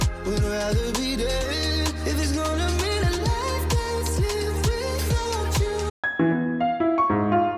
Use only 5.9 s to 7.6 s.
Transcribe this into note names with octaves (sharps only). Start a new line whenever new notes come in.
G#6
E3
B3
F5
E4
C#6
G#2
F4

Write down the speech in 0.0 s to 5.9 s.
would rather be dead if it's gonna mean a life that's lived without you,